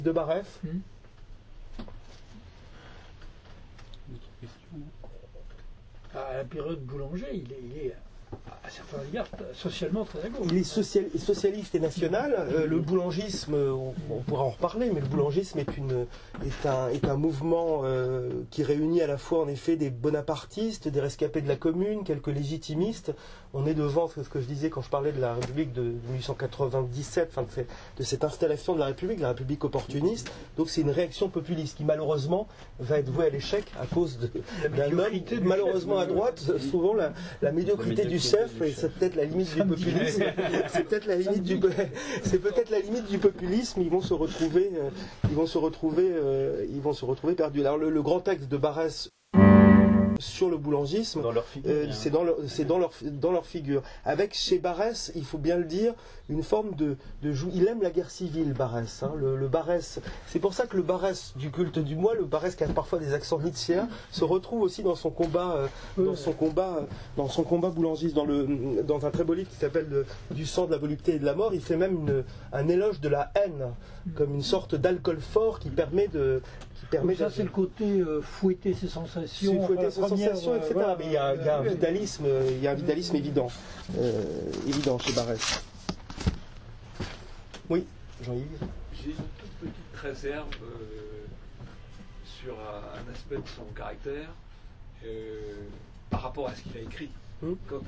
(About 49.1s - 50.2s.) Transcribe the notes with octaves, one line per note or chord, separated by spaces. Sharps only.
D2 G2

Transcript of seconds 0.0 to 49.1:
de Baref hmm. À la période boulanger, il est à certains égards, socialement très à gauche. Il est socialiste et national. Euh, le boulangisme, on, pourra en reparler, mais le boulangisme est, une, est, un, est un mouvement euh, qui réunit à la fois en effet des bonapartistes, des rescapés de la commune, quelques légitimistes. On est devant ce que je disais quand je parlais de la République de 1897, enfin de, de cette installation de la République, la République opportuniste. Donc c'est une réaction populiste qui malheureusement va être vouée à l'échec à cause d'un homme, malheureusement à droite, souvent la, la médiocrité du chef, et c'est peut-être la limite du populisme. c'est peut-être la limite du, c'est peut-être la limite du populisme. Ils vont se retrouver, euh, ils vont se retrouver, euh, ils vont se retrouver perdus. Alors le, grand texte de Barès